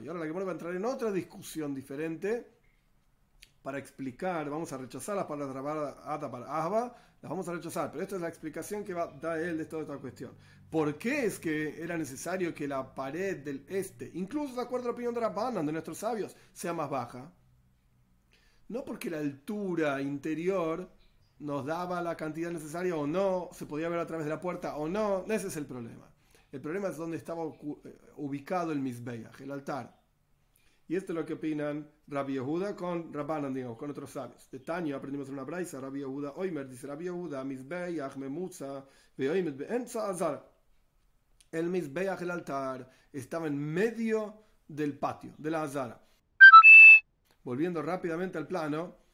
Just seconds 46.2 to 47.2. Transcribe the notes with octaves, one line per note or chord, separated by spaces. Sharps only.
G6
E6
E7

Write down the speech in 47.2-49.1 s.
Volviendo rápidamente al plano,